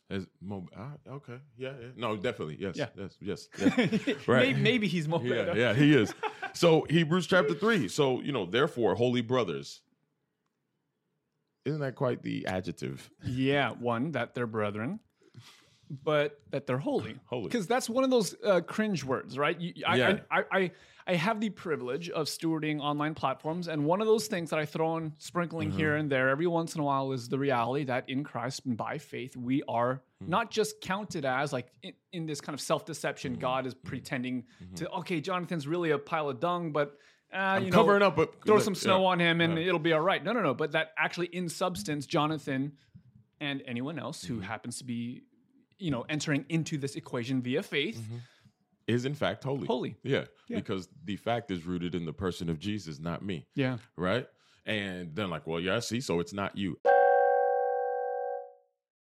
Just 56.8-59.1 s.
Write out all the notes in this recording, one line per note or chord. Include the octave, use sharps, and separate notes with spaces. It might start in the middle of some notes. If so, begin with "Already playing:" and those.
B4 C#5 F#5 G5 G6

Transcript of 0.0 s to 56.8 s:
As mo- ah, okay, yeah, yeah, no, definitely, yes, Yeah. yes, yes, yes. right. Maybe, maybe he's mo Yeah, yeah, he is. So Hebrews chapter three. So you know, therefore, holy brothers. Isn't that quite the adjective? Yeah, one that they're brethren, but that they're holy. Holy. because that's one of those uh, cringe words, right? You, I, Yeah. I, I, I, have the privilege of stewarding online platforms, and one of those things that I throw in sprinkling Mm-hmm. here and there every once in a while is the reality that in Christ and by faith we are Mm. not just counted as like in, in this kind of self deception. Mm-hmm. God is pretending to okay, Jonathan's really a pile of dung, but. Uh, you know, covering up, but throw some snow yeah. on him and it'll be all right. No, no, no. But that actually, in substance, Jonathan and anyone else Mm-hmm. who happens to be, you know, entering into this equation via faith, Mm-hmm. is in fact holy. Holy. Yeah, because the fact is rooted in the person of Jesus, not me. yeah, Right? And then like, well, yeah, see, so it's not you.